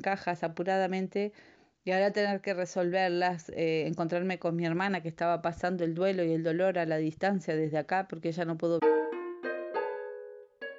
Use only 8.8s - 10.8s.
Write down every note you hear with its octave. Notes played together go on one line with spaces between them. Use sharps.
D#4 A#4 C#5 A5
F4
F4 C5 D#5
G#4 B4 C#5 A5
C#5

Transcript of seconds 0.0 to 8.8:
cajas apuradamente y ahora tener que resolverlas, eh, encontrarme con mi hermana que estaba pasando el duelo y el dolor a la distancia desde acá porque ella no pudo